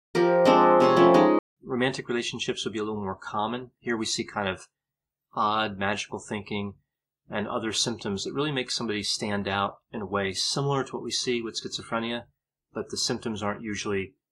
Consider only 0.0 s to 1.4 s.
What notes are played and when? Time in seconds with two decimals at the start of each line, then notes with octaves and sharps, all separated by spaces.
0.15 F3 G4 A#4
0.45 G#3 C4 D4
0.80 C3 C#5 C6
0.96 F3 G3 A3 C#4
1.14 G#3 D#4